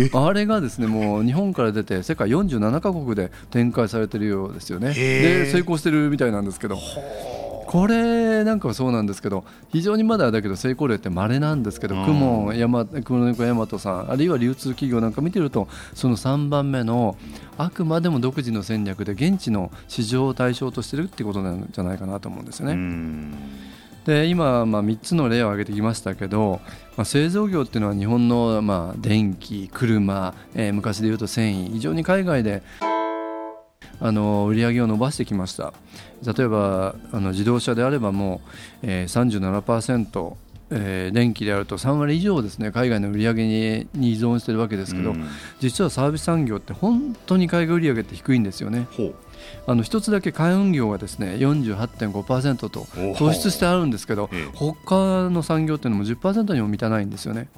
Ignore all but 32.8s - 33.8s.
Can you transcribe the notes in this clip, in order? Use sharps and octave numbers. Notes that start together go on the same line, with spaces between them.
E4 A4 C5 C#5